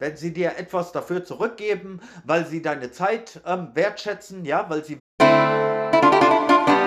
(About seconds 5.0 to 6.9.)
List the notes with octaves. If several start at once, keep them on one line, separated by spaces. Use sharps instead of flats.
D3 A3 C4 E4
E4
D4 F4
E4 G4
D4 F4
E4
D4 F4
G3 B3 D4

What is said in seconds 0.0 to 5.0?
Wenn sie dir etwas dafür zurückgeben, weil sie deine Zeit ähm, wertschätzen, ja, weil sie